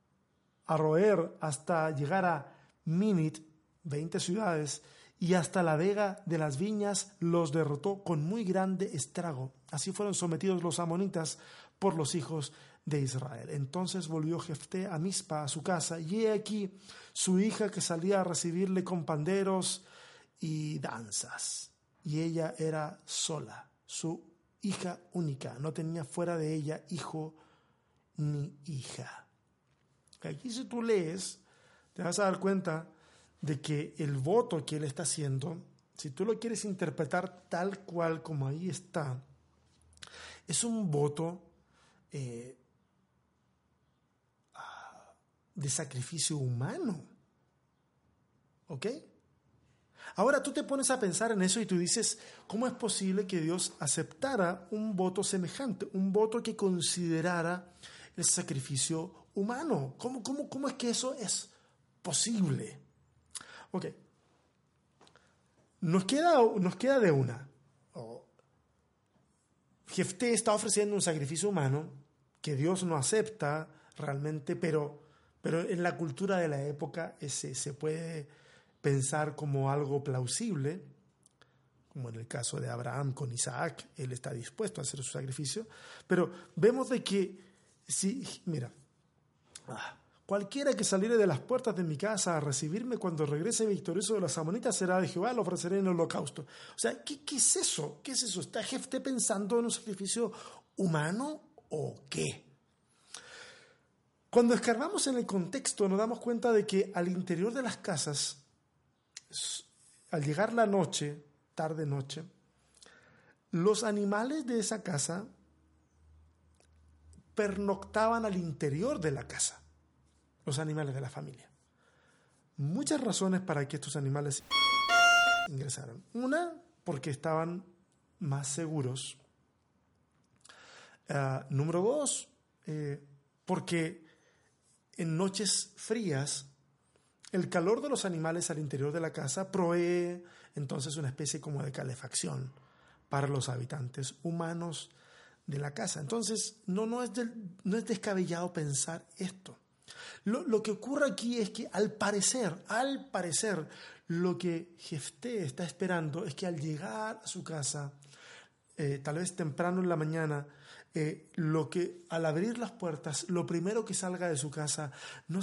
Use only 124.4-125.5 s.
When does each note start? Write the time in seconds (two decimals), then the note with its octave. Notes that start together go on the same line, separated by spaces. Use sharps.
124.51 C#6
124.89 F5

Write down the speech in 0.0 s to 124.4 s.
Arroer hasta llegar a Minit, veinte ciudades, y hasta la vega de las viñas los derrotó con muy grande estrago. Así fueron sometidos los amonitas por los hijos de Israel. Entonces volvió Jefté a Mispa, a su casa, y he aquí su hija que salía a recibirle con panderos y danzas y ella era sola, su hija única, no tenía fuera de ella hijo ni hija. Aquí si tú lees, te vas a dar cuenta de que el voto que él está haciendo, si tú lo quieres interpretar tal cual como ahí está, es un voto eh, ah, de sacrificio humano. ¿Ok? Ahora tú te pones a pensar en eso y tú dices, ¿cómo es posible que Dios aceptara un voto semejante, un voto que considerara el sacrificio humano? ¿Cómo, cómo, cómo es que eso es posible? Ok. Nos queda, nos queda de una. Oh. Jefté está ofreciendo un sacrificio humano que Dios no acepta realmente, pero, pero en la cultura de la época ese, se puede pensar como algo plausible, como en el caso de Abraham con Isaac, él está dispuesto a hacer su sacrificio, pero vemos de que, si, mira, ah, cualquiera que saliere de las puertas de mi casa a recibirme cuando regrese victorioso de los amonitas será de Jehová, lo ofreceré en el holocausto. O sea, ¿qué, qué es eso? ¿Qué es eso? ¿Está Jefte pensando en un sacrificio humano o qué? Cuando escarbamos en el contexto nos damos cuenta de que al interior de las casas al llegar la noche, tarde noche, los animales de esa casa pernoctaban al interior de la casa, los animales de la familia. Muchas razones para que estos animales